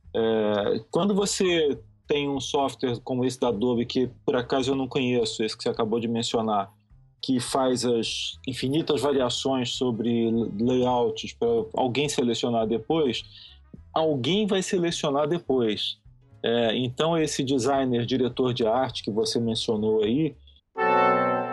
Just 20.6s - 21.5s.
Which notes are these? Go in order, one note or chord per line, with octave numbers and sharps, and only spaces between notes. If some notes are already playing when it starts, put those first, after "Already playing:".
B2 F#3 C4 F#4 A4